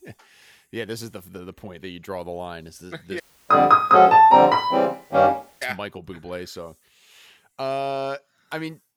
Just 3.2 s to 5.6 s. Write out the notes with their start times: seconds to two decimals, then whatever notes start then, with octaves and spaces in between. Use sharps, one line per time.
3.50 F2 D3 G3 D#6
3.71 D#6
3.91 F3 G#3 C#4 F#4 A4 D#6
4.11 A5
4.31 F2 D3 G3 C4 A#5
4.52 B5
4.71 C#3 E3 G3 C4
5.11 G2 D#3 G3 A#3 C#4